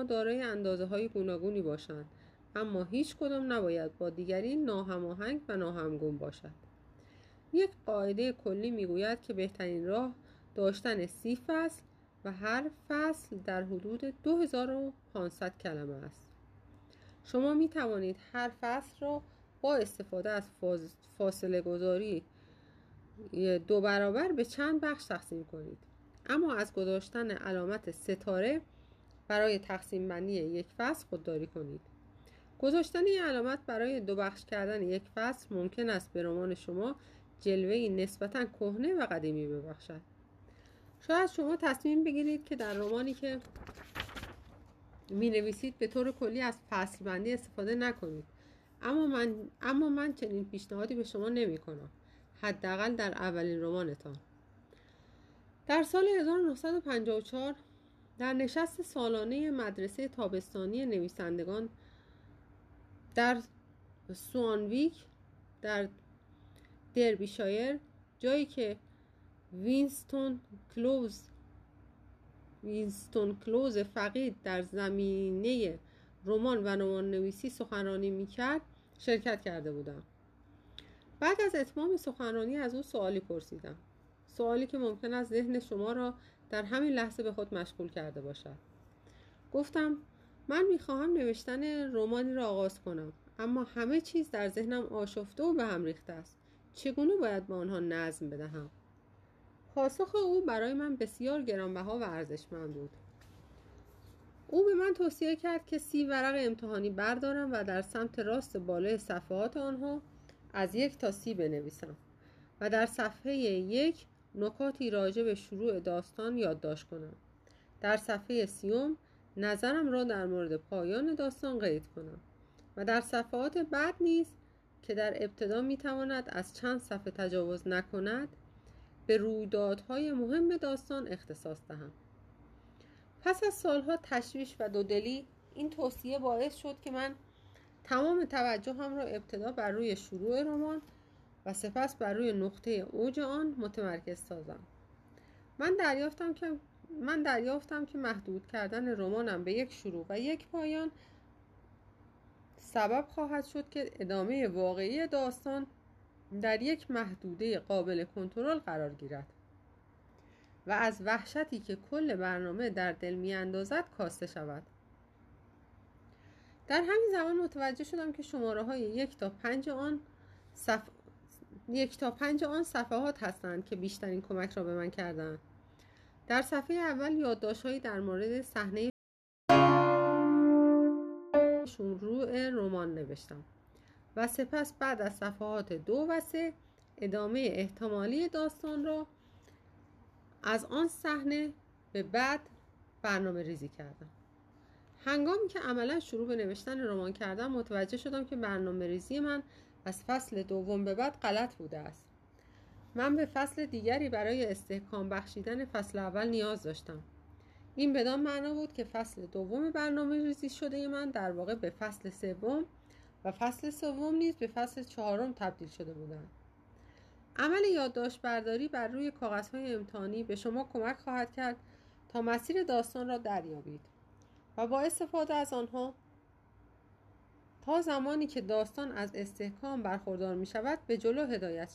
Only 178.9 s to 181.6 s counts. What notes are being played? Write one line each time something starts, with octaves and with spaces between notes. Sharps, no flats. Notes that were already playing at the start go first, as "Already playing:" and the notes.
C#3 F4 D5
D4
D4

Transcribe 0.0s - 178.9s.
دارای اندازه های گوناگونی باشند اما هیچ کدام نباید با دیگری ناهماهنگ و ناهمگون باشد. یک قاعده کلی می‌گوید که بهترین راه داشتن سی فصل و هر فصل در حدود 2500 کلمه است. شما می توانید هر فصل را با استفاده از فاصله گذاری دو برابر به چند بخش تقسیم کنید. اما از گذاشتن علامت ستاره برای تقسیم بندی یک فصل خودداری کنید. گذاشتن این علامت برای دو بخش کردن یک فصل ممکن است به رمان شما جلوه نسبتا کهنه و قدیمی ببخشد. شاید شما تصمیم بگیرید که در رمانی که می نویسید به طور کلی از فصل بندی استفاده نکنید. اما من, اما من چنین پیشنهادی به شما نمی کنم حداقل در اولین رمانتان در سال 1954 در نشست سالانه مدرسه تابستانی نویسندگان در سوانویک در دربیشایر جایی که وینستون کلوز وینستون کلوز فقید در زمینه رمان و رمان نویسی سخنرانی می‌کرد شرکت کرده بودم. بعد از اتمام سخنرانی از او سوالی پرسیدم. سوالی که ممکن است ذهن شما را در همین لحظه به خود مشغول کرده باشد. گفتم من می‌خواهم نوشتن رومانی را آغاز کنم اما همه چیز در ذهنم آشفته و به هم ریخته است. چگونه باید به آنها نظم بدهم؟ پاسخ او برای من بسیار گرانبها و ارزشمند بود. او به من توصیه کرد که سی ورق امتحانی بردارم و در سمت راست بالای صفحات آنها از یک تا سی بنویسم و در صفحه یک نکاتی راجع به شروع داستان یادداشت کنم. در صفحه سیوم نظرم را در مورد پایان داستان قید کنم و در صفحات بعد نیز که در ابتدا می تواند از چند صفحه تجاوز نکند به رویدادهای مهم داستان اختصاص دهم. پس از سالها تشویش و دودلی این توصیه باعث شد که من تمام توجهم را ابتدا بر روی شروع رمان و سپس بر روی نقطه اوج آن متمرکز سازم. من دریافتم که من دریافتم که محدود کردن رمانم به یک شروع و یک پایان سبب خواهد شد که ادامه واقعی داستان در یک محدوده قابل کنترل قرار گیرد و از وحشتی که کل برنامه در دل می اندازد کاسته شود. در همین زمان متوجه شدم که شماره های یک تا پنج آن صف... یک تا پنج آن صفحات هستند که بیشترین کمک را به من کردند در صفحه اول یادداشتهایی در مورد صحنه